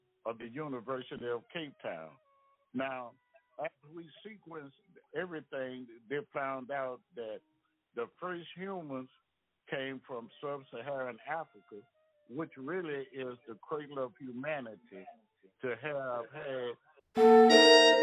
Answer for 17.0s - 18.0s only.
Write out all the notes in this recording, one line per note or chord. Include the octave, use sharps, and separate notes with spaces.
A#3 A4 F#5
D#4 A#4 C5 E5 A#5